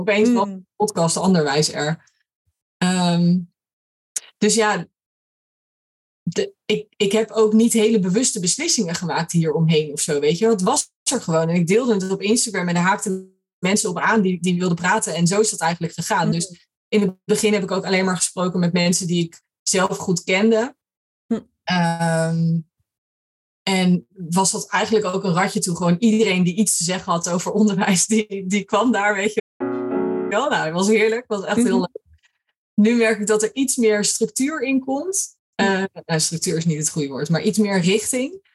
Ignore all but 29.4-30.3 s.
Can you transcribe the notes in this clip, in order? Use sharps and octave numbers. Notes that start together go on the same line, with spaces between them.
B2 C#4
F#3 A3 C#4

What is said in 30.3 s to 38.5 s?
wel. Nou, het was heerlijk. Het was echt heel Mhm. leuk. Nu merk ik dat er iets meer structuur in komt. Eh, nou, structuur is niet het goede woord, maar iets meer richting.